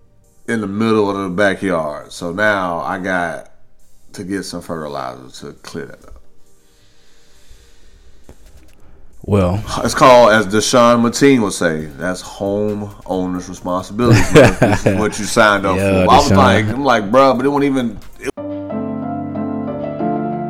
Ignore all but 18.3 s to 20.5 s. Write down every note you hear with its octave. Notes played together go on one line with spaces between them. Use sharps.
G2 D5
D3 A3 C4 E5
G2 F5
D3 A3 C4 E5
D2 D5
E5
D3 F3 A3 F5
F5
F5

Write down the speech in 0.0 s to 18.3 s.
in the middle of the backyard. So now I got to get some fertilizer to clear that up. Well, It's called, as Deshaun Mateen would say, that's home owner's responsibility. this is what you signed up Yeah, for. I was like, I'm like, bro, but it wasn't even. It